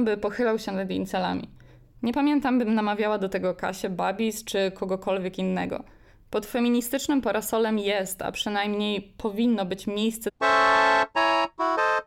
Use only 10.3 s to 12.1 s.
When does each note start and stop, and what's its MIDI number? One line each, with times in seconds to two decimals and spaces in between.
10.42 11.02 61
10.42 11.02 69
10.42 11.02 72
10.42 11.02 76
10.42 11.02 81
10.42 11.02 85
11.16 11.44 64
11.16 11.44 73
11.16 11.44 80
11.16 11.44 82
11.59 11.75 64
11.59 11.75 66
11.77 11.98 69
11.77 11.98 72
11.77 11.98 75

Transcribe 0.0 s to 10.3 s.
by pochylał się nad incelami. Nie pamiętam, bym namawiała do tego Kasię Babis czy kogokolwiek innego– pod feministycznym parasolem jest, a przynajmniej powinno być miejsce